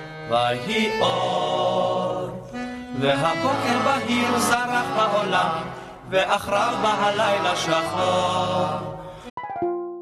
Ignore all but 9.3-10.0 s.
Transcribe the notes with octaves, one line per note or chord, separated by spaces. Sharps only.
B5
G#5
G5
F5
F4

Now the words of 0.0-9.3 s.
ויהי אור. והבוקר בהיר זרח בעולם, ואחריו בא הלילה שחור.